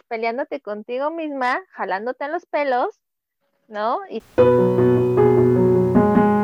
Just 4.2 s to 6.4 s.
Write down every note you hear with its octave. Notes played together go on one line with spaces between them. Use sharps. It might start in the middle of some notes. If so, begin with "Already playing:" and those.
B2 B4
F#3
B2
B2
B2 G#4
B2
F#3
F#3
G#3
G#3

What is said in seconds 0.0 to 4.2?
peleándote contigo misma, jalándote en los pelos, ¿no? Y